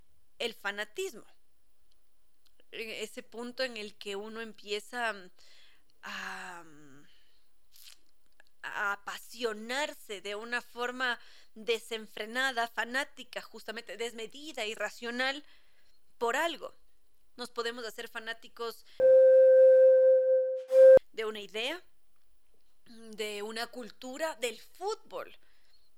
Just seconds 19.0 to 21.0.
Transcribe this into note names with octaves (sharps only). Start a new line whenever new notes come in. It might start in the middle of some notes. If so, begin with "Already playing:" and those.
Already playing: C5
C5